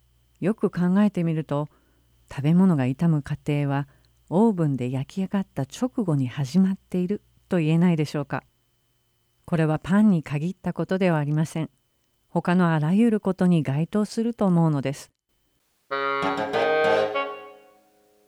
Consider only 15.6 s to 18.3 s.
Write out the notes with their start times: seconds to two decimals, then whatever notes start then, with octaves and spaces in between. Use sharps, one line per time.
15.92 C#3
16.22 F#2
16.37 G#2
16.53 A2 D#3
16.84 G#2
17.15 C#4